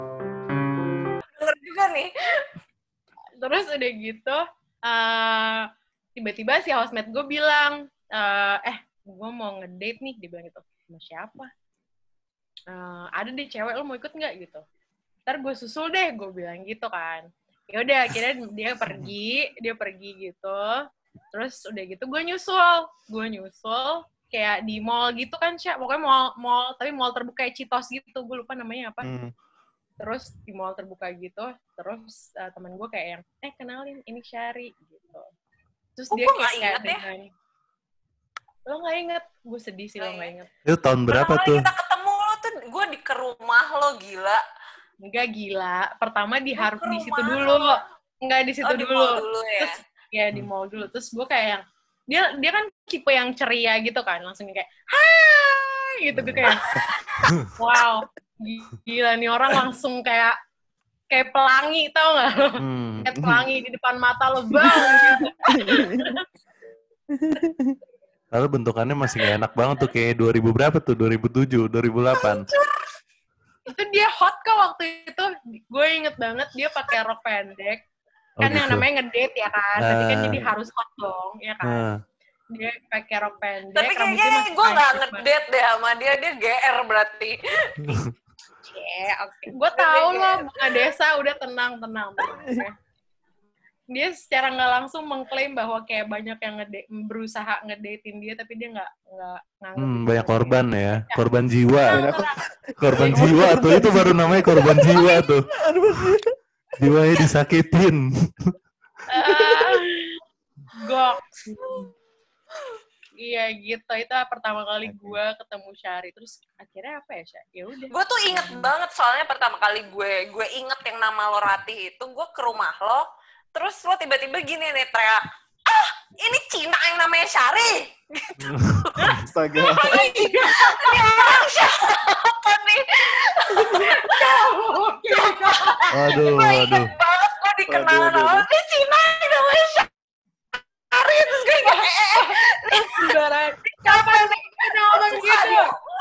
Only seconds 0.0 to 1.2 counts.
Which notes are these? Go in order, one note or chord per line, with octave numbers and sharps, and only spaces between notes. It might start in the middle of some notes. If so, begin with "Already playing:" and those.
Already playing: C3
G3
C#3
F3
G4